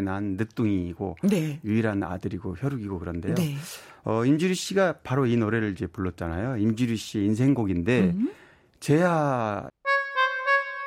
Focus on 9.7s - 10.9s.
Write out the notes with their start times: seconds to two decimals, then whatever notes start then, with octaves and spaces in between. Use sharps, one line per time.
9.86 C#5
10.16 C5
10.46 C#5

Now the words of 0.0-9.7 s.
난 늦둥이고 네. 유일한 아들이고 혈육이고 그런데요. 네. 어, 임주리 씨가 바로 이 노래를 이제 불렀잖아요. 임주리 씨의 인생곡인데 음. 재하